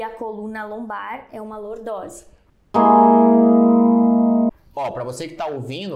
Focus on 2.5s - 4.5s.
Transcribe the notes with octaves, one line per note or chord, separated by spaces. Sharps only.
G#3 A#3 E4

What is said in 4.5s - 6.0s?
Ó, para você que está ouvindo,